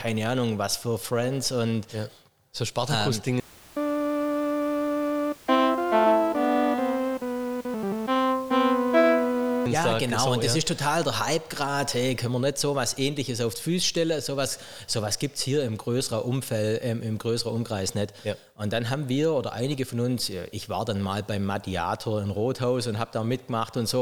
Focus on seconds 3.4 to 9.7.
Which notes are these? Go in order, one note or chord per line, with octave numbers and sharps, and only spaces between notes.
D4
C4 E4
F4
A3
E4
B3 D4
C4
B3
B3
A3
G3
A3
C4
B3 C4
E4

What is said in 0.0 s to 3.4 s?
keine Ahnung was für Friends und ja. So Spartakus-Dingen.